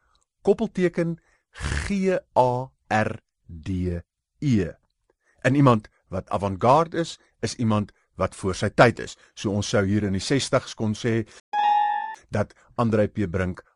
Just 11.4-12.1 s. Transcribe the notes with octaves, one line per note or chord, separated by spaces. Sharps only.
G#5
A5
A#5
A5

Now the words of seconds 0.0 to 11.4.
koppelteken G A R D E. En iemand wat avant-garde is, is iemand wat voor sy tyd is. So ons sou hier in die 60s kon sê